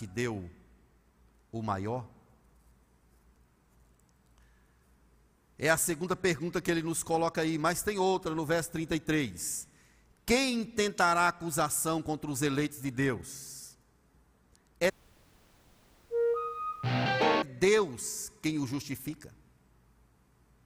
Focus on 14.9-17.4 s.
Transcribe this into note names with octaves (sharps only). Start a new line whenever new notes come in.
A#4
D#6
B1 G5
G4 C5 G5
A#3 D#4 G4 A4 C#5 C#6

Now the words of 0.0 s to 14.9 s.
deu o maior? É a segunda pergunta que ele nos coloca aí, mas tem outra no verso 33. Quem tentará acusação contra os eleitos de Deus? É